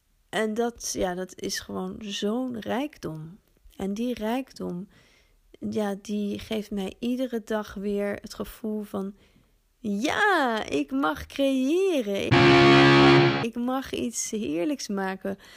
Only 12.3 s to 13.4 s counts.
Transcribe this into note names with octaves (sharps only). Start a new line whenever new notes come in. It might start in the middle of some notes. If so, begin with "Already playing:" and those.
C#3 F4